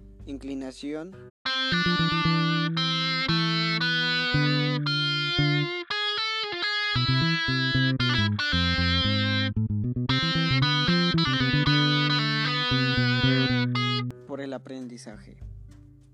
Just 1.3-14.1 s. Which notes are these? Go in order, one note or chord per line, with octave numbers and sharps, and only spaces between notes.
C4
F3 D4
F3
E3
E3
E3
C4
E3 A3
B3
D3
F4
D3
G#4
A4
G#4
F4
G#4
B2 E4
C3
E3
C3
C3
B2 F4
D4
G#2 E4
D4
F2 C4
F2
G#2
A2
G#2
B2
B2
C3 C4
E3
E3
C3
D3 B3
F3 C4
E3 E4
C3 D4
C4
C3 B3
D3
D3 B3
B3
A3
B3
C3
B2
C3
B2
G#4